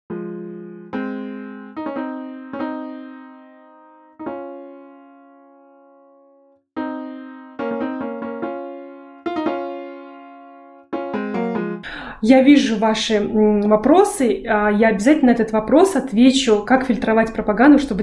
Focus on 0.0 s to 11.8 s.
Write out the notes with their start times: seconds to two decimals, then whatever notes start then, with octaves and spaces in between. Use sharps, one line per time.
0.10 F3 G#3
0.93 G#3 C4
1.76 D#4
1.86 C#4
1.96 C4 D#4
2.53 C#4
2.59 C4 D#4
4.19 D#4
4.26 C#4 F4
6.76 C4 D#4
7.59 A#3 C#4
7.71 C#4
7.80 C4 D#4
8.01 A#3 C#4
8.22 A#3 C#4
8.42 C#4 F4
9.26 F4
9.36 D#4
9.46 C#4 F4
10.93 C#4 F4
11.14 G#3 C4
11.34 F#3 A#3
11.55 F3 G#3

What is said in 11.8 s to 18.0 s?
Я вижу ваши вопросы, я обязательно на этот вопрос отвечу, как фильтровать пропаганду, чтобы